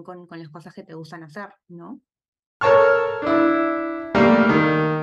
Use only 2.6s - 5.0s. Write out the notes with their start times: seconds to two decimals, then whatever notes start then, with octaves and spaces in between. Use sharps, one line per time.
2.61 A4 A#4 C#5 A5 C#6 F6
3.22 D4 E4
4.15 G3 A3 A#3 A#4 F5
4.49 D#3